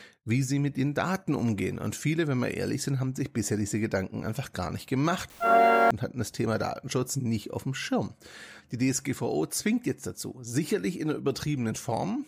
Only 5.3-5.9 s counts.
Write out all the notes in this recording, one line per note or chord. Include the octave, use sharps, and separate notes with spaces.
G3 A#3 C#4 F#4 F5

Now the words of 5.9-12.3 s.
und hatten das Thema Datenschutz nicht auf dem Schirm. Die DSGVO zwingt jetzt dazu. Sicherlich in einer übertriebenen Form.